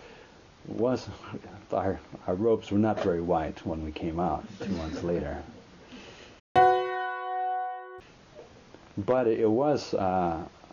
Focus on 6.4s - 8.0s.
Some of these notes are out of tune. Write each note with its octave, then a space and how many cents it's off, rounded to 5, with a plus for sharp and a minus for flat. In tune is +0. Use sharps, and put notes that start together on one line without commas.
F#4 +0 B4 +25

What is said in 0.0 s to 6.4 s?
was our our robes were not very white when we came out two months later.